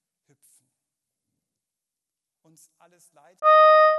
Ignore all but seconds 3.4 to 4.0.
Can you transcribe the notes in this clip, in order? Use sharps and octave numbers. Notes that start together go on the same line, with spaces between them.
D#5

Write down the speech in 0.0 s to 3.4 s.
hüpfen, uns alles Leid